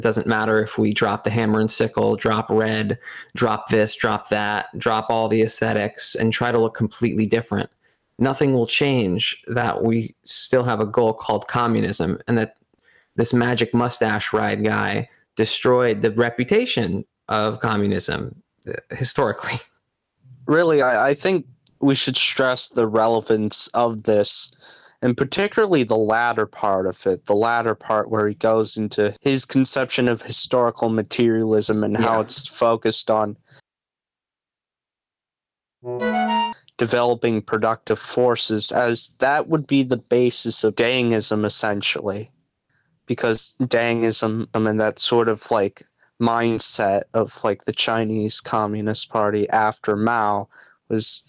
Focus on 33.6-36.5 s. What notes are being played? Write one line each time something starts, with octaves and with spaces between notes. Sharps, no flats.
B2
A3 B4
F#5
A#5